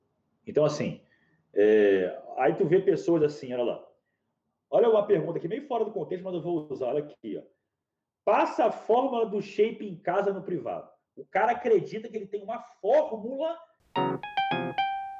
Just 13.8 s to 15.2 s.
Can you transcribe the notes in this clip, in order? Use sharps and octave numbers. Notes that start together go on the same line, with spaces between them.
E2 C#3 F#3 B3 A#5
G#5
G5
E2 C3 F3 G#5
G5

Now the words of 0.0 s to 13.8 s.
Então, assim, é... aí tu vê pessoas assim, olha lá. Olha uma pergunta aqui, meio fora do contexto, mas eu vou usar. Olha aqui, ó. Passa a fórmula do shape em casa no privado. O cara acredita que ele tem uma fórmula